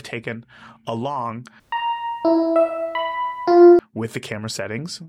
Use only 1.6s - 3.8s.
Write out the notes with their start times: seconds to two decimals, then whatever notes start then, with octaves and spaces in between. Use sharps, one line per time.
1.72 A#5
2.25 E4
2.56 E5
2.95 B5
3.47 F4